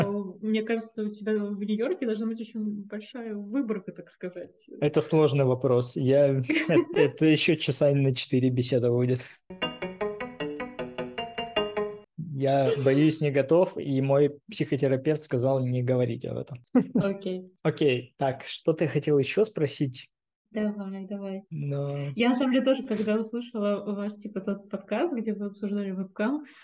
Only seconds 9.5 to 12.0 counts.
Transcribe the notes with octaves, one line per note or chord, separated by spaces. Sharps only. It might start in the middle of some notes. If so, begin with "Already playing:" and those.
Already playing: F#3
B3 D#4
F#3
G#3
B3
D3
B3
B2
B2
A#3
A#3
G#3 D#4
G#3